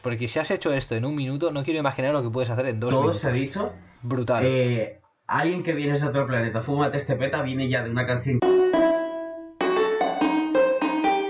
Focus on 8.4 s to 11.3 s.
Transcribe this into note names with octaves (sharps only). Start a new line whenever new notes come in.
F#4
E4
F#4
A4
F#5
D#4
C5
D#4
G4